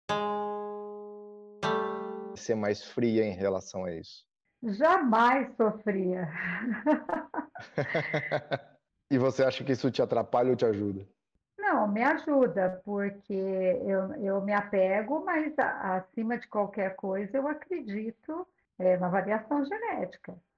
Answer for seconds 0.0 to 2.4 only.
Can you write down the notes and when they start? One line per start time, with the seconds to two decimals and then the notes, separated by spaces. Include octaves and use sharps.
0.09 G#3
1.63 G3 A3